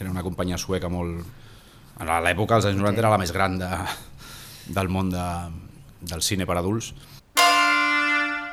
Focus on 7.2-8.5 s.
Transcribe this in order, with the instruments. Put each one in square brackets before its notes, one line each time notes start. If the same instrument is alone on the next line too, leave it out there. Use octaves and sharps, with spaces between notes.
[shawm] D4 [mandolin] F5 C6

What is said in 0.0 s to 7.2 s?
era una companyia sueca molt... A l'època, als anys 90, era la més gran de, del món de, del cine per adults,